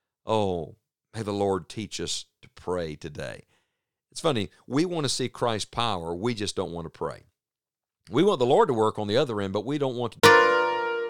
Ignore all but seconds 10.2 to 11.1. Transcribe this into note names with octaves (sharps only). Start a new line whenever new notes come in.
F4 A#4 B4 D5